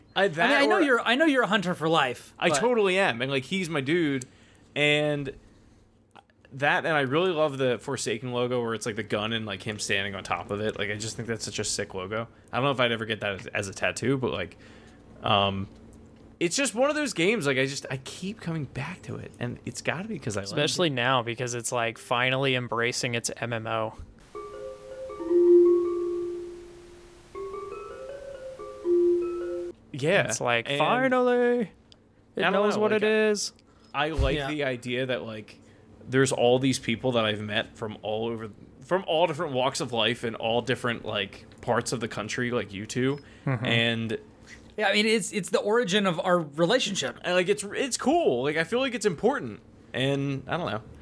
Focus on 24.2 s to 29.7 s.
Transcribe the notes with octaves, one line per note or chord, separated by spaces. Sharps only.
G#4
C5
C5
G#4
E4
F4
F4
G4
G#4
G4
G#4
A#4
C5
C#5
C5
G#4
F4
A#4
C5